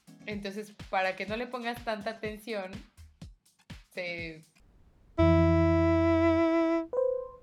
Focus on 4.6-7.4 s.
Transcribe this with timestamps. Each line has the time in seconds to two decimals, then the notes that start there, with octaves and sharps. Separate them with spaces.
5.19 F2 E3 E4
6.93 B4 C5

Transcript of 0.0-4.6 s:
Entonces, para que no le pongas tanta atención, se,